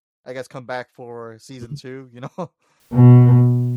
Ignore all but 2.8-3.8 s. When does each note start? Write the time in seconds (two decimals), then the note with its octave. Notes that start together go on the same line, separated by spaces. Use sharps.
2.93 B2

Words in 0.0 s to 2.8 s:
I guess, come back for season two. You know,